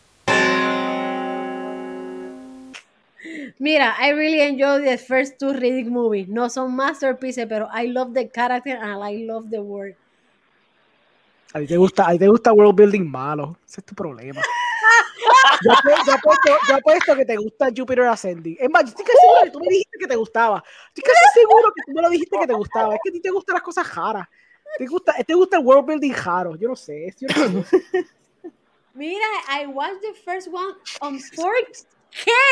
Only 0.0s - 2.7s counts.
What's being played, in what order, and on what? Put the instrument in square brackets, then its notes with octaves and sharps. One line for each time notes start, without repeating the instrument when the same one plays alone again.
[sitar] F#3 G#3 [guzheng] C4 A5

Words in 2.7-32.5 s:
Mira, I really enjoyed the first two Riddick movies. No son masterpieces, pero I love the character and I love the world. A ti te gusta, a ti te gusta world building malo. Ese es tu problema. Yo, yo apuesto, yo apuesto que te gusta Jupiter Ascending. Es más, yo estoy casi seguro que tú me dijiste que te gustaba. Estoy casi seguro que tú me lo dijiste que te gustaba. Es que a ti te gustan las cosas raras. Te gusta, te gusta el world building raro. Yo no sé. Yo no sé. Mira, I watched the first one on 4K.